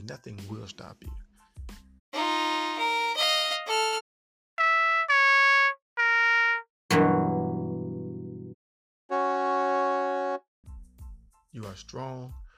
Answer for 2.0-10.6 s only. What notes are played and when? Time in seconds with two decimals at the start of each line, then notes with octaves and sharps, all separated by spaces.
2.13 D#4 F4
2.78 A#4
3.17 D#5 F5
3.66 A4 F6
4.59 E5
5.09 C#5
5.98 A#4
6.90 G2 B2 E3 F#3
9.11 C#4 F#4 C#5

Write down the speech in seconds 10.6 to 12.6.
You are strong.